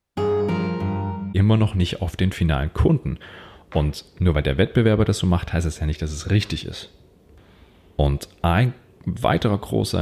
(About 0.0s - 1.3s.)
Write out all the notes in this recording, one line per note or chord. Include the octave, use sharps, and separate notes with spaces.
G2 G#4
F3 A#4
G2